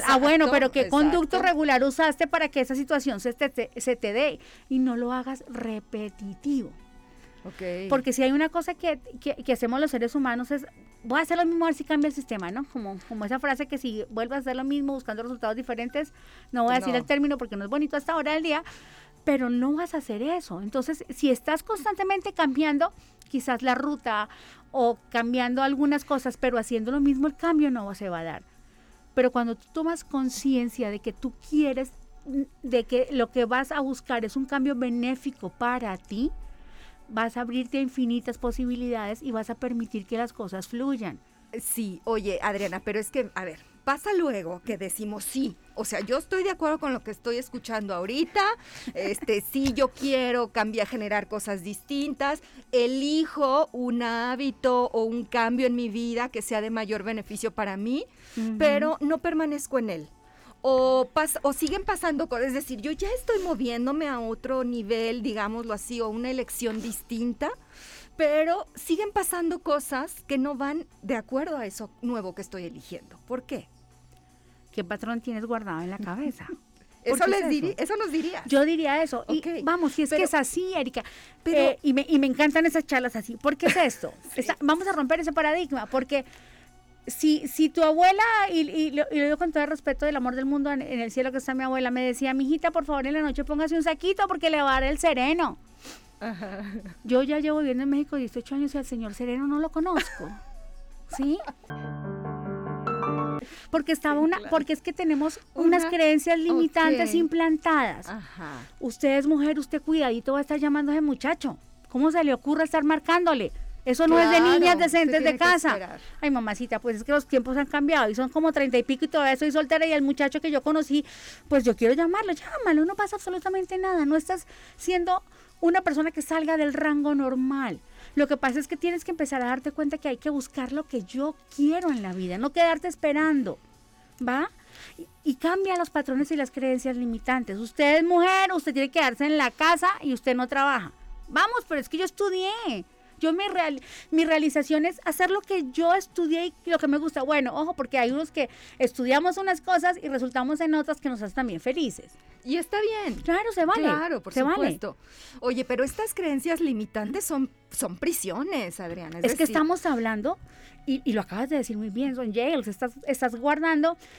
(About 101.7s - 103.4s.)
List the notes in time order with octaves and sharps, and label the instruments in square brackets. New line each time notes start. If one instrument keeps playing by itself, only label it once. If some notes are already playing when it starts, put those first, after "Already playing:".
Already playing: [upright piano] D2 G6
D2
G3
D2
G3
D2
A#3 E6
D3 D6
C#6